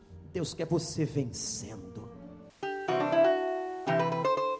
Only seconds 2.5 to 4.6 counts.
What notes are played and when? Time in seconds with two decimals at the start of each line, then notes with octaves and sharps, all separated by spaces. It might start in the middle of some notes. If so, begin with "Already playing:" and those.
2.63 G4
2.88 C3 E3 G3 C4 F#4
3.00 D4
3.12 E4
3.24 F#4
3.87 C3 E3 C4 G4
3.99 B4
4.12 B4
4.25 C5
4.37 C5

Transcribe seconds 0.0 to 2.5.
Deus quer você vencendo,